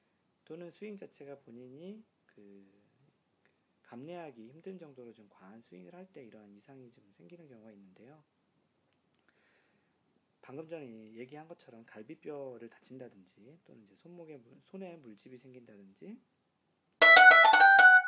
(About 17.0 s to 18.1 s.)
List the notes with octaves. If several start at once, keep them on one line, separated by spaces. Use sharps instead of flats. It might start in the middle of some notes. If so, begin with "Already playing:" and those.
E5
F#5
E5
A5
F#5
G5
F#5